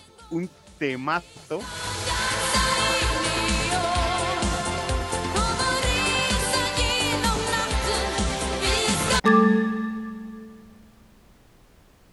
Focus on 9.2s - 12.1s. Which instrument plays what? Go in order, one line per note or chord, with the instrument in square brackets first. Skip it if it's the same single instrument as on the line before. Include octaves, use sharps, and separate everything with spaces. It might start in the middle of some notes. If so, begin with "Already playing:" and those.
[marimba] G3 A3 A4 D6 G#6 A6